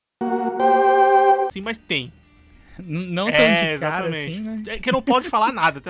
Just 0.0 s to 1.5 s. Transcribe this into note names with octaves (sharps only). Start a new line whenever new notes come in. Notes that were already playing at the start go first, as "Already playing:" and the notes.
A#3 F#4
G4 C5 G5